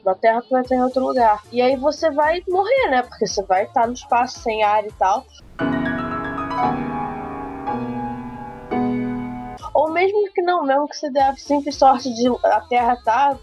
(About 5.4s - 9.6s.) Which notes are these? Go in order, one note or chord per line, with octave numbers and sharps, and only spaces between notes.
F#2 C#3 E3 B3 F#6
A#6
G#6
E6
E6
G#6
D#6
B5
F#5
D#2 C#3 G#3 B3 G#5
B2 A#3 G#5
B2 G#3 B3 F#5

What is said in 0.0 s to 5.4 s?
A Terra vai estar em outro lugar. E aí você vai morrer, né? Porque você vai estar no espaço sem ar e tal.